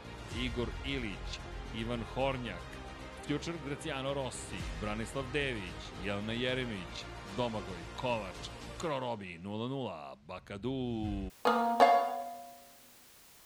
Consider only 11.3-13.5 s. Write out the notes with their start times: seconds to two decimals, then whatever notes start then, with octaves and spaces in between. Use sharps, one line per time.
11.45 A#3 B3
11.80 B3 C#5 F5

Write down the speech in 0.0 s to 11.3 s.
Igor Ilić, Ivan Hornjak, Future Graciano Rossi, Branislav Dević, Jelena Jeremić, Domagoj Kovač, Krorobi 00, Bakadu,